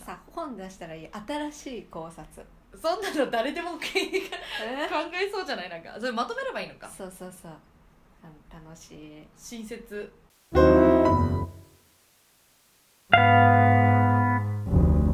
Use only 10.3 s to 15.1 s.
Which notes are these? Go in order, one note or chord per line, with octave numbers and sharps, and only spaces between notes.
D#2 F3 F#3 C4 D#4 E4 F#4 C5
F#1 E2 B5
G#2 B3 F5
F1 D2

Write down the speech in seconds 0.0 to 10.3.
さ本出したらいい新しい考察。そんなの誰でも考ええそうじゃないなんかそれまとめればいいのか。そうそうそう。あの楽しい。新設